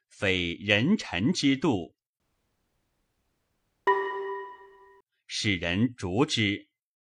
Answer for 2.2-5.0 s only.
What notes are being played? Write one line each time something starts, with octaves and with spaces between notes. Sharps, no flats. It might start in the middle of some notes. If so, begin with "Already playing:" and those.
G4 B5 A#6